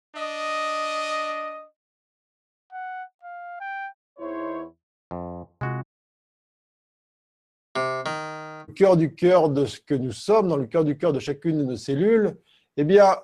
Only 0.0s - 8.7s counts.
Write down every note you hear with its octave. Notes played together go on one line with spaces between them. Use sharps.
D4 D#5
F#5
F5
G5
E2 D#4 E4 C5 C#5
F2
C3 G#3 F4 F#4
C3
D#3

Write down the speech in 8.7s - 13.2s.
cœur du cœur de ce que nous sommes, dans le cœur du cœur de chacune de nos cellules, eh bien,